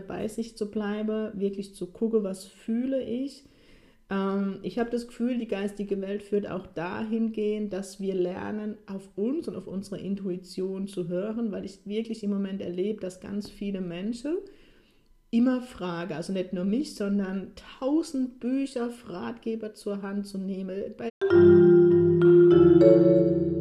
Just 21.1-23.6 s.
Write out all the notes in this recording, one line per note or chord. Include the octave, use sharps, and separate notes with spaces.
G4
G2 E3 G3 F4
G2 E3 G3 F4
F4
E2 D3 F3 E4 G4
A4 C#5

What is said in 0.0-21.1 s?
bei sich zu bleiben, wirklich zu gucken, was fühle ich. Ähm, ich habe das Gefühl, die geistige Welt führt auch dahingehend, dass wir lernen, auf uns und auf unsere Intuition zu hören, weil ich wirklich im Moment erlebe, dass ganz viele Menschen immer fragen, also nicht nur mich, sondern tausend Bücher, Ratgeber zur Hand zu nehmen, bei